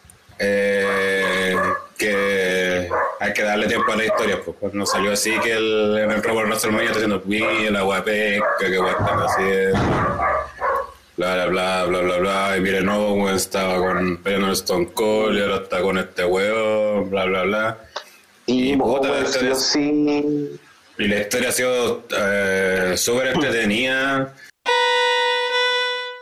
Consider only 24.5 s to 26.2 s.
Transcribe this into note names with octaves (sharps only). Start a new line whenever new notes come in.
B4 A#5
B4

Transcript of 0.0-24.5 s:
eh, que hay que darle tiempo a la historia, pues cuando salió Ezekiel en el Robot WrestleMania está haciendo Wii, la guapeca, que guapan así es bla bla bla bla bla bla y miren Owens estaba con peleando en Stone Cold y ahora está con este huevo bla bla bla Y Y puta, o es- sí. y la historia ha sido eh, súper entretenida